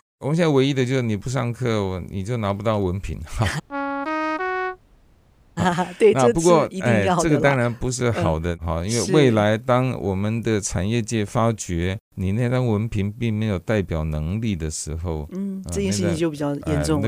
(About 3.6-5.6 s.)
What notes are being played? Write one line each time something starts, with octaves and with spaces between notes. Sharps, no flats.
C#4
D#4
F#4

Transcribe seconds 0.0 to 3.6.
我们现在唯一的就是你不上课，我你就拿不到文凭。